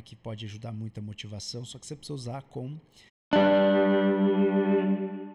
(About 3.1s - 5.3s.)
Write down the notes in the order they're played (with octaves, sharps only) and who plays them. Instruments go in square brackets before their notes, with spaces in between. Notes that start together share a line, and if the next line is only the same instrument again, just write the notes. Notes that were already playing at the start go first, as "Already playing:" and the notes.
[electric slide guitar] G3 D4